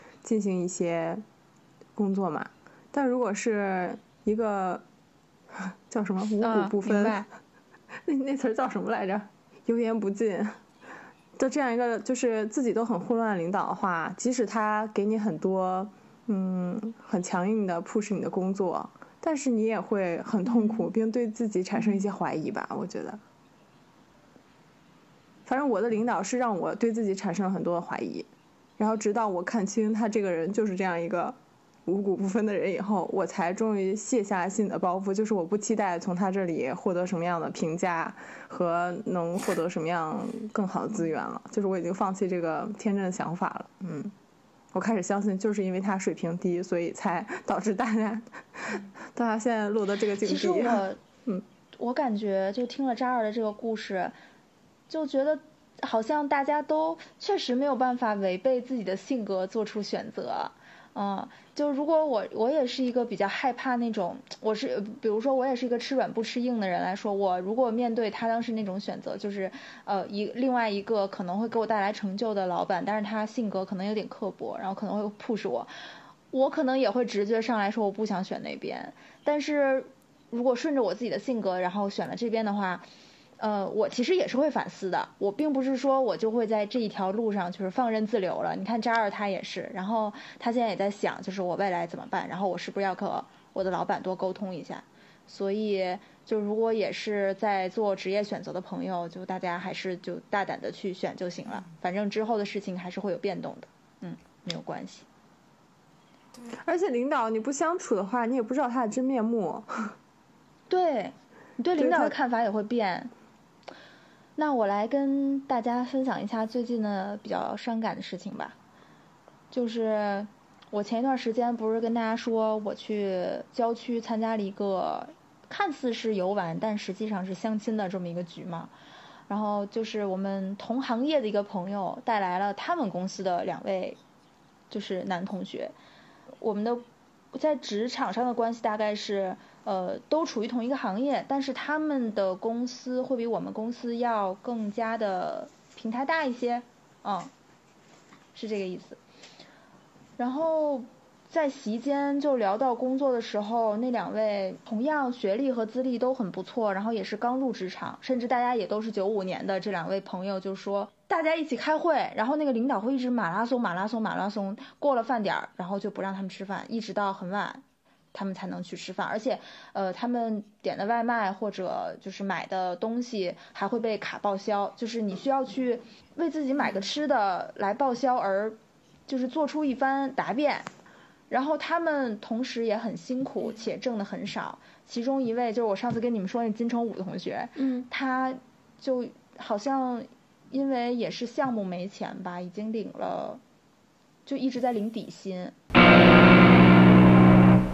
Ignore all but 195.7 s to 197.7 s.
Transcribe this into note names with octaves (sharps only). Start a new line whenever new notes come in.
B1 F3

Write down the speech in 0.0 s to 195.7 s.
进行一些工作嘛。但如果是一个叫什么五谷不分，那那词儿叫什么来着？油盐不进的这样一个就是自己都很混乱的领导的话，即使他给你很多 嗯很强硬的 push 你的工作，但是你也会很痛苦，并对自己产生一些怀疑吧？我觉得。反正我的领导是让我对自己产生了很多的怀疑，然后直到我看清他这个人就是这样一个五谷不分的人以后，我才终于卸下心里的包袱，就是我不期待从他这里获得什么样的评价和能获得什么样更好的资源了，就是我已经放弃这个天真的想法了。嗯，我开始相信，就是因为他水平低，所以才导致大家大家现在落得这个境地。其实我，嗯，我感觉就听了扎二的这个故事。就觉得好像大家都确实没有办法违背自己的性格做出选择，嗯，就如果我我也是一个比较害怕那种，我是比如说我也是一个吃软不吃硬的人来说，我如果面对他当时那种选择，就是 呃一另外一个可能会给我带来成就的老板，但是他性格可能有点刻薄，然后可能会 push 我，我可能也会直觉上来说我不想选那边，但是如果顺着我自己的性格，然后选了这边的话。呃，我其实也是会反思的。我并不是说我就会在这一条路上就是放任自流了。你看扎尔他也是，然后他现在也在想，就是我未来怎么办？然后我是不是要和我的老板多沟通一下？所以，就如果也是在做职业选择的朋友，就大家还是就大胆的去选就行了。反正之后的事情还是会有变动的，嗯，没有关系。对，而且领导你不相处的话，你也不知道他的真面目。对，你对领导的看法也会变。那我来跟大家分享一下最近的比较伤感的事情吧，就是我前一段时间不是跟大家说我去郊区参加了一个看似是游玩，但实际上是相亲的这么一个局嘛，然后就是我们同行业的一个朋友带来了他们公司的两位，就是男同学，我们的在职场上的关系大概是。呃，都处于同一个行业，但是他们的公司会比我们公司要更加的平台大一些，嗯，是这个意思。然后在席间就聊到工作的时候，那两位同样学历和资历都很不错，然后也是刚入职场，甚至大家也都是九五年的这两位朋友就说，大家一起开会，然后那个领导会一直马拉松马拉松马拉松，过了饭点儿，然后就不让他们吃饭，一直到很晚。他们才能去吃饭，而且，呃，他们点的外卖或者就是买的东西还会被卡报销，就是你需要去为自己买个吃的来报销，而就是做出一番答辩。然后他们同时也很辛苦，且挣的很少。其中一位就是我上次跟你们说那金城武同学，嗯，他就好像因为也是项目没钱吧，已经领了，就一直在领底薪，